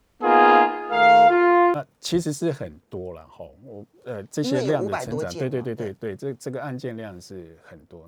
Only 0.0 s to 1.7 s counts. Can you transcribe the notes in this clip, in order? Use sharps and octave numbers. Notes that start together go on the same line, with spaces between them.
A#3 B3 D#4 F4 G#4
D#2 A3 A#4 F5
F4